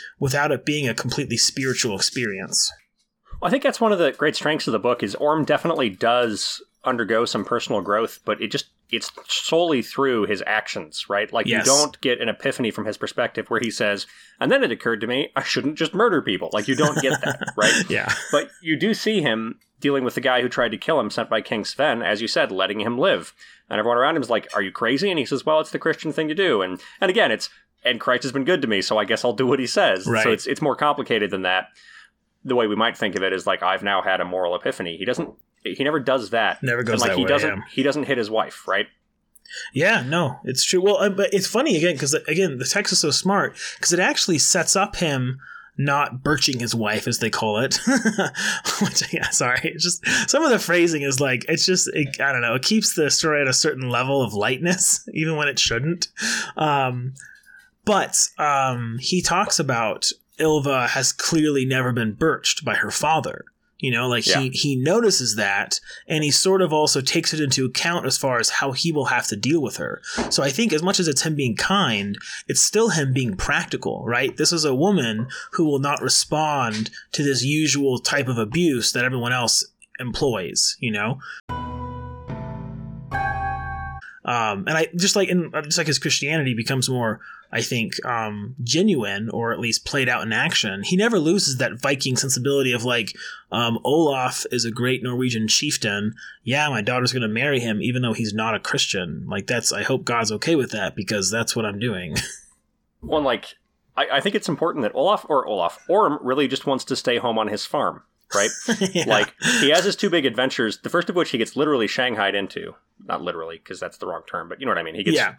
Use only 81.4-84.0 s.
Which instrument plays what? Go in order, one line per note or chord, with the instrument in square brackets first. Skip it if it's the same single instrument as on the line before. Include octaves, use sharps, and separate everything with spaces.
[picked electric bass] D#2 B2 [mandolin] B4
[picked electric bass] A1 C3 A3
[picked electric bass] D#1 D#2 C3 [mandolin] G5 G#5 C#6